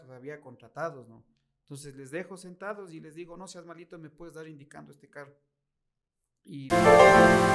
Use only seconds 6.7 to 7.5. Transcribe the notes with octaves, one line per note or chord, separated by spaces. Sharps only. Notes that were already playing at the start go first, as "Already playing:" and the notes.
Already playing: A2 F3 C5 F5
A4 D5
G4 C5
A2 F3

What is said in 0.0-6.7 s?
todavía contratados, ¿no? Entonces les dejo sentados y les digo, no seas malito, me puedes dar indicando este carro. Y